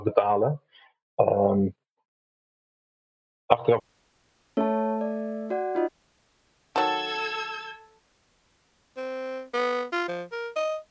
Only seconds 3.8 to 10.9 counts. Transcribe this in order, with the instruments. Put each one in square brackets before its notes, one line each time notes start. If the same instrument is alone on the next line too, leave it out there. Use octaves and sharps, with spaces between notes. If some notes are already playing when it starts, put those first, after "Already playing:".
[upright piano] A3 [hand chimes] C#5 A5
[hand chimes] D5
F#4 D5 F#5
D#4 F4 D#5
[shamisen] D#3 F#3 [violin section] A4 E6 G#6 [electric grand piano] A5
[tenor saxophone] C4
B3
F4
F3
A#4
D#5